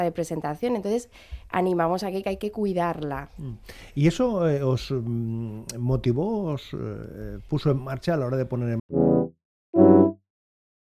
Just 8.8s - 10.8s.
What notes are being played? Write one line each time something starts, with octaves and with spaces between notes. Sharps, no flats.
E2 C#3 E3 G3 B3
G2 F#3 C#4 E4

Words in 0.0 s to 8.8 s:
de presentación. Entonces, animamos aquí que hay que cuidarla. Mm. ¿Y eso eh, os mm, motivó, os eh, puso en marcha a la hora de poner en